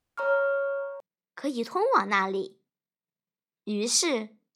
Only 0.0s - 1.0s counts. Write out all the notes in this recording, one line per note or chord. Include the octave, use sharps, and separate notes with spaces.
C#5 A#5 C#6 F6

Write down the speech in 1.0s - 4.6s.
可以通往那里。于是，